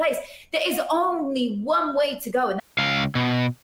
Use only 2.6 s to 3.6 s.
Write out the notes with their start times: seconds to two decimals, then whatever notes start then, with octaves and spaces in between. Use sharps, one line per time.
2.79 C#2 F5
3.15 B2